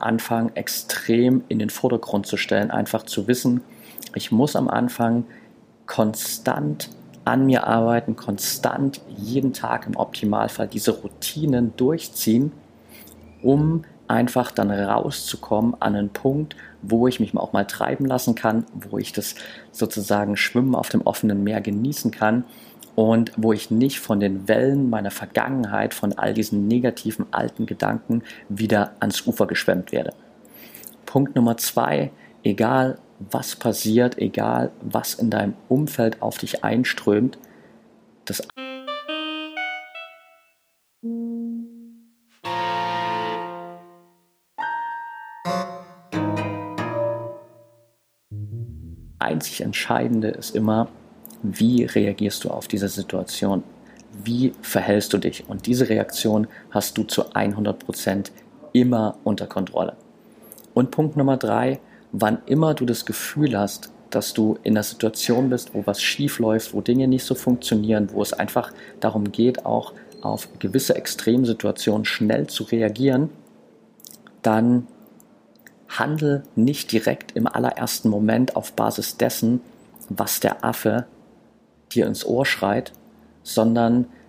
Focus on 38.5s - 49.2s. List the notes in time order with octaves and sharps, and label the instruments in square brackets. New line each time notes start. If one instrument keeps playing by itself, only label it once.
[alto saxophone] C4
D5
D#4
F#5
E5
[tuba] A#3
[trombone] F3 [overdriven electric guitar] A4 C#5 [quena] A#5
[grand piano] A5 A#5 G6
[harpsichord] F3 F#3
[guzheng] G#2 E3 D#4
B4 D#5 F5 G5 A#5 B5
A#2 E4 G#4 A#4 D5 D#5
[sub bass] G#2
A#2
D#2
E2
E1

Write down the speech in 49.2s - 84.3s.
einzig Entscheidende ist immer, wie reagierst du auf diese Situation? Wie verhältst du dich? Und diese Reaktion hast du zu 100% immer unter Kontrolle. Und Punkt Nummer drei, wann immer du das Gefühl hast, dass du in einer Situation bist, wo was schief läuft, wo Dinge nicht so funktionieren, wo es einfach darum geht, auch auf gewisse Extremsituationen schnell zu reagieren, dann handel nicht direkt im allerersten Moment auf Basis dessen, was der Affe dir ins Ohr schreit, sondern